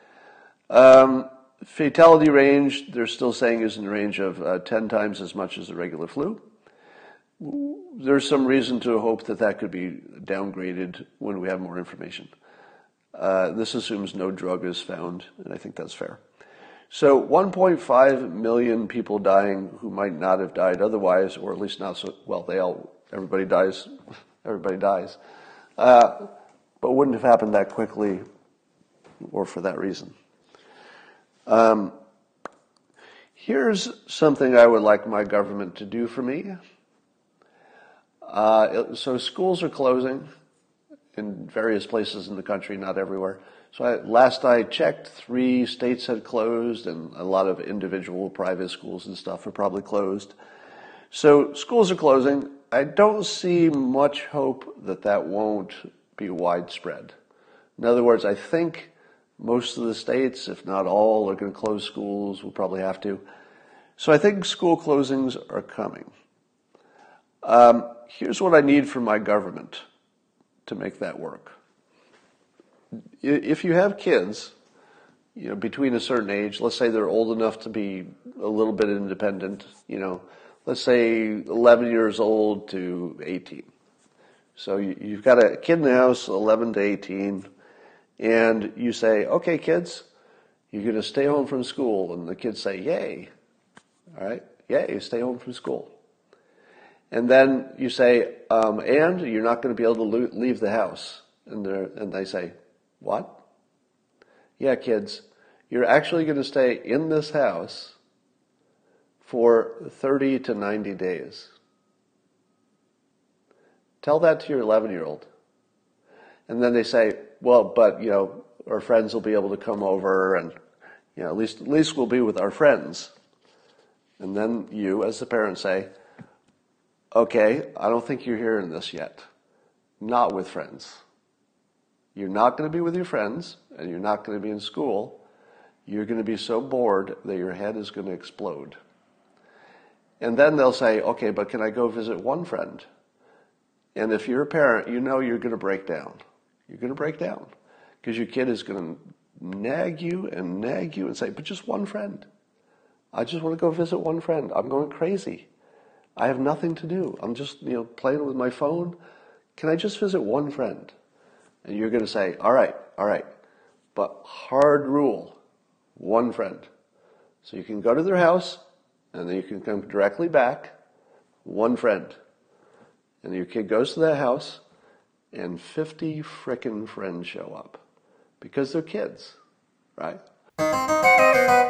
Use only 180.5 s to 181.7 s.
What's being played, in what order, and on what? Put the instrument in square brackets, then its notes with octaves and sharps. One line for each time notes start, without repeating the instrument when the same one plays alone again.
[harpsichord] D#3
C4
D#4
[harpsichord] C4 [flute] F#5
[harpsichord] C4 [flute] D#5
[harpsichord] B3 [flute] C5
[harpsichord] B3 [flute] B4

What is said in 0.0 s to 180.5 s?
Um, fatality range, they're still saying is in the range of uh, 10 times as much as the regular flu there's some reason to hope that that could be downgraded when we have more information. Uh, this assumes no drug is found, and I think that's fair. So 1.5 million people dying who might not have died otherwise, or at least not so well. They all, everybody dies, everybody dies, uh, but wouldn't have happened that quickly, or for that reason. Um, here's something I would like my government to do for me. Uh, so schools are closing in various places in the country, not everywhere. So I, last I checked, three states had closed, and a lot of individual private schools and stuff are probably closed. So schools are closing. I don't see much hope that that won't be widespread. In other words, I think most of the states, if not all, are going to close schools. We'll probably have to. So I think school closings are coming. Um, here's what I need from my government to make that work. If you have kids, you know, between a certain age, let's say they're old enough to be a little bit independent, you know, let's say 11 years old to 18. So you've got a kid in the house, 11 to 18, and you say, okay, kids, you're going to stay home from school. And the kids say, yay. All right, yay, stay home from school. And then you say, um, and you're not going to be able to leave the house. And, and they say, what? Yeah, kids, you're actually going to stay in this house for 30 to 90 days. Tell that to your 11 year old. And then they say, well, but, you know, our friends will be able to come over and, you know, at least, at least we'll be with our friends. And then you, as the parent, say, okay, I don't think you're hearing this yet. Not with friends. You're not going to be with your friends, and you're not going to be in school. You're going to be so bored that your head is going to explode. And then they'll say, okay, but can I go visit one friend? And if you're a parent, you know you're going to break down. You're going to break down because your kid is going to nag you and nag you and say, but just one friend. I just want to go visit one friend. I'm going crazy. I have nothing to do. I'm just, you know, playing with my phone. Can I just visit one friend? And you're going to say, all right, all right. But hard rule, one friend. So you can go to their house and then you can come directly back, one friend. And your kid goes to that house and 50 frickin' friends show up because they're kids, right?